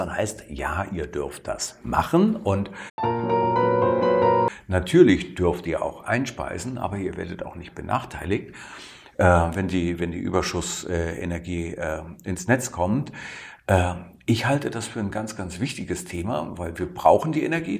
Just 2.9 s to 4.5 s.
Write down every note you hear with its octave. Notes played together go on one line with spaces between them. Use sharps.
A5
A#2 A#4 A#5
F#3
A#4 A#5
A#2
B4 B5
F#3
A#2 C5 C6
F#3 B4 B5
A#2 A#4 A#5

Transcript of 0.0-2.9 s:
dann heißt, ja, ihr dürft das machen und